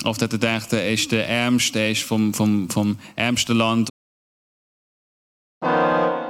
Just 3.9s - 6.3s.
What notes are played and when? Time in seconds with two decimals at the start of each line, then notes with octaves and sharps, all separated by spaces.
5.63 D#3 F3 A#3 B3 C#4 C5